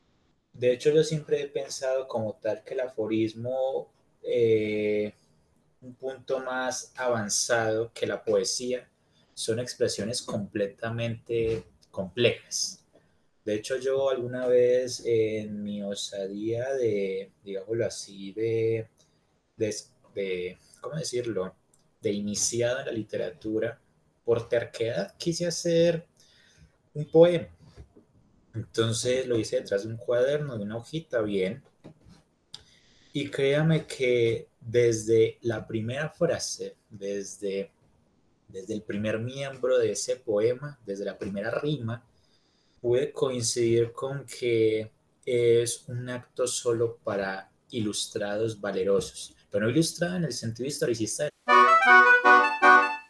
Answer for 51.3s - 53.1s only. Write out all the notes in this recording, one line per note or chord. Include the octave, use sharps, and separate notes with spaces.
B3 F#4 D5
E5
G5
B3 F#4 F#5
B4
B3 D4 F#4 B4
A5
B3 D4 F#4 G5
A5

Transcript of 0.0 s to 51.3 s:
De hecho, yo siempre he pensado como tal que el aforismo, eh, un punto más avanzado que la poesía, son expresiones completamente complejas. De hecho, yo alguna vez en mi osadía de, digámoslo así, de, de ¿cómo decirlo?, de iniciado en la literatura, por terquedad quise hacer un poema. Entonces lo hice detrás de un cuaderno, de una hojita, bien. Y créame que desde la primera frase, desde, desde el primer miembro de ese poema, desde la primera rima, pude coincidir con que es un acto solo para ilustrados valerosos pero no ilustrada en el sentido historicista de